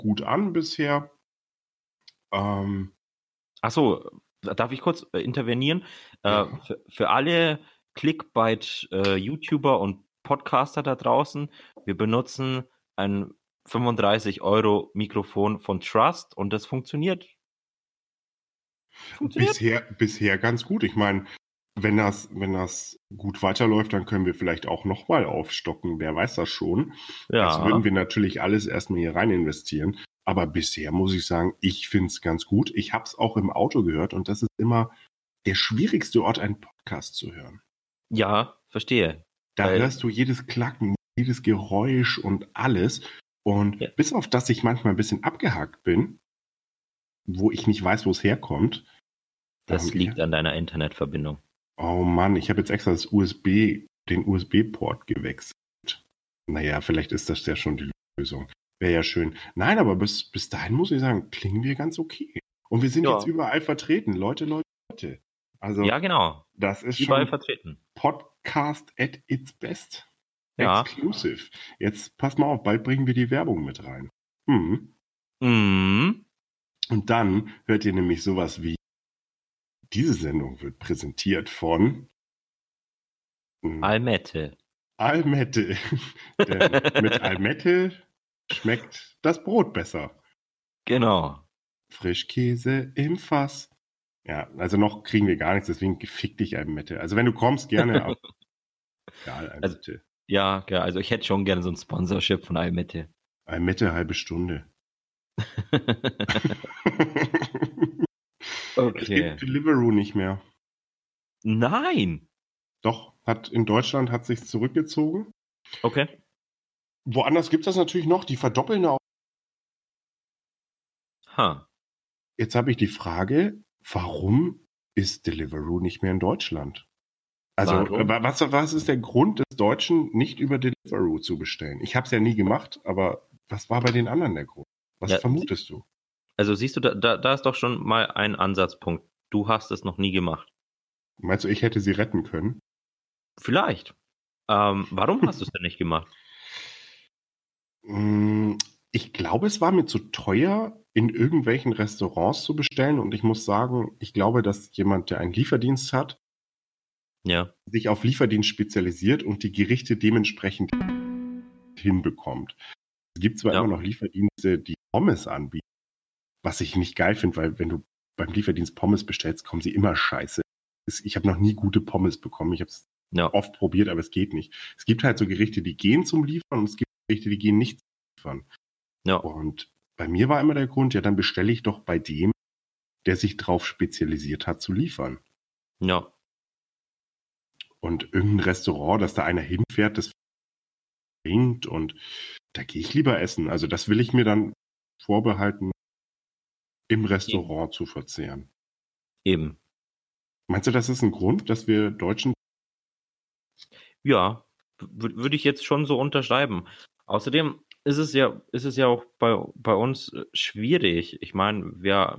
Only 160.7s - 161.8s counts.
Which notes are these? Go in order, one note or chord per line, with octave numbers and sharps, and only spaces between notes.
B3
F#3
B3